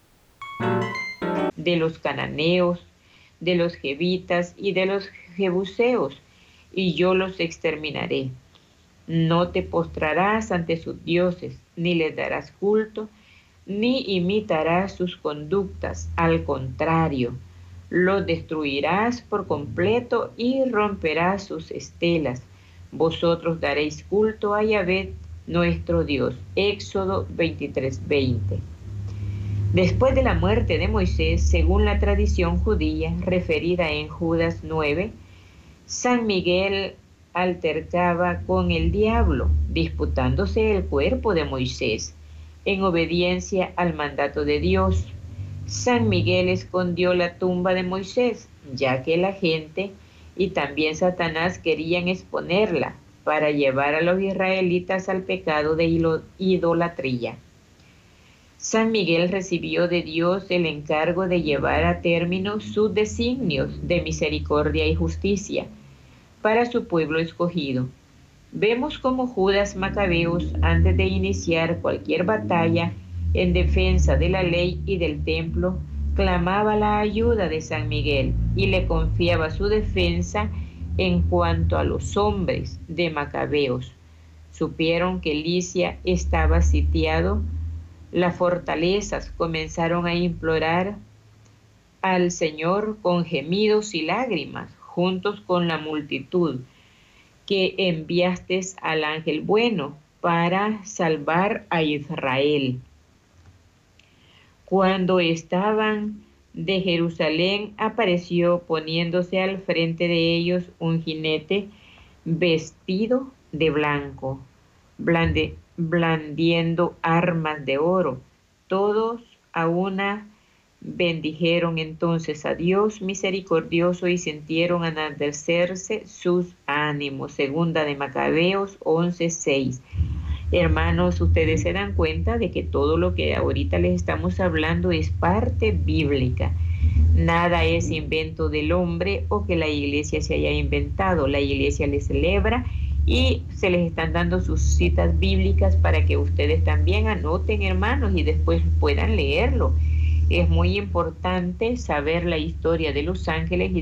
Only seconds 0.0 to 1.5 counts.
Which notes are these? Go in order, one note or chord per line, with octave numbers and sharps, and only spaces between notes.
C#6
A#2 F#3 G3 F4 A4
B5 C6
C7
F3 G3 D#4 A4
D4 D#4 F#4 G4 A4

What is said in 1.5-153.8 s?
de los cananeos, de los jevitas y de los jebuseos, y yo los exterminaré. No te postrarás ante sus dioses, ni les darás culto, ni imitarás sus conductas, al contrario, lo destruirás por completo y romperás sus estelas. Vosotros daréis culto a Yahvé, nuestro Dios. Éxodo 23:20. Después de la muerte de Moisés, según la tradición judía referida en Judas 9, San Miguel altercaba con el diablo, disputándose el cuerpo de Moisés en obediencia al mandato de Dios. San Miguel escondió la tumba de Moisés, ya que la gente y también Satanás querían exponerla para llevar a los israelitas al pecado de idolatría. San Miguel recibió de Dios el encargo de llevar a término sus designios de misericordia y justicia para su pueblo escogido. Vemos como Judas Macabeos, antes de iniciar cualquier batalla en defensa de la ley y del templo, clamaba la ayuda de San Miguel y le confiaba su defensa en cuanto a los hombres de Macabeos. Supieron que Licia estaba sitiado, las fortalezas comenzaron a implorar al Señor con gemidos y lágrimas, juntos con la multitud que enviaste al ángel bueno para salvar a Israel. Cuando estaban de Jerusalén, apareció poniéndose al frente de ellos un jinete vestido de blanco, blandiendo armas de oro, todos a una Bendijeron entonces a Dios misericordioso y sintieron anadecerse sus ánimos. Segunda de Macabeos 11:6. Hermanos, ustedes se dan cuenta de que todo lo que ahorita les estamos hablando es parte bíblica. Nada es invento del hombre o que la iglesia se haya inventado. La iglesia le celebra y se les están dando sus citas bíblicas para que ustedes también anoten, hermanos, y después puedan leerlo es muy importante saber la historia de los ángeles y